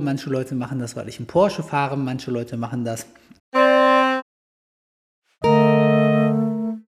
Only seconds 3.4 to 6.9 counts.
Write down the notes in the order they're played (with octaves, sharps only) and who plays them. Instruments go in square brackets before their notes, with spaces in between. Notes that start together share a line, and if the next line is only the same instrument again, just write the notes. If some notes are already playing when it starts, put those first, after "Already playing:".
[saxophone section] C4 [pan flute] D5
[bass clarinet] D3 [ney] A3 [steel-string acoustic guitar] A#4 [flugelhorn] D#5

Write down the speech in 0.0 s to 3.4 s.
Manche Leute machen das, weil ich einen Porsche fahre. Manche Leute machen das,